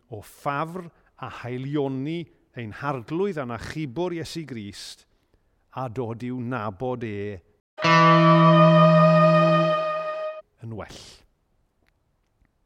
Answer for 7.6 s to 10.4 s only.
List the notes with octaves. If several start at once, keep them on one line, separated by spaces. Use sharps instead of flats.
E3 D#5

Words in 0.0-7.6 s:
o ffafr a haelioni ein harglwydd a'n achubwr Iesu Grist a dod i'w nabod e